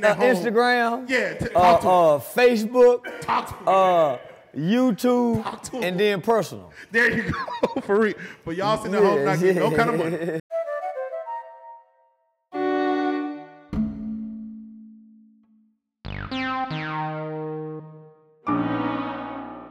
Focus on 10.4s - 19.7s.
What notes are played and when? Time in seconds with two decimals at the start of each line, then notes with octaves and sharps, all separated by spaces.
10.52 E5
10.66 D5
10.81 F#5
10.95 C5
11.11 E5
11.26 A#5
12.55 D#3 D4 F#4
13.73 A3 C#4
16.05 G1
16.31 C4
16.71 D#3
18.47 A#1 B3 C#4 D#4 D6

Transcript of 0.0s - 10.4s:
at uh, home? Instagram. Yeah, t- Uh, talk to him. uh, Facebook, Talk to him. uh, YouTube, Talk to him. and then personal. there you go, for real. But y'all sitting at home not getting no kind of money.